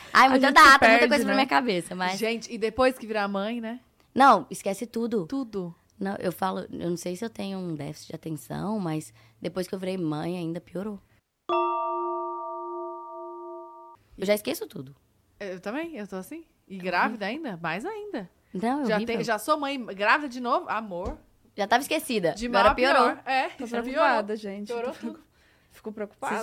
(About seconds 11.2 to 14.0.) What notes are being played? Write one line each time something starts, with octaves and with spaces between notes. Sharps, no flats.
F4 E5 A#5 D6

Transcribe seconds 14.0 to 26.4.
Eu já esqueço tudo. Eu também, eu tô assim. E grávida ainda? Mais ainda. Não, é Já, tem, já sou mãe grávida de novo? Amor. Já tava esquecida. De mal Agora piorou. pior. É, Tô já preocupada, piorou. gente. Piorou tudo. Fico preocupada.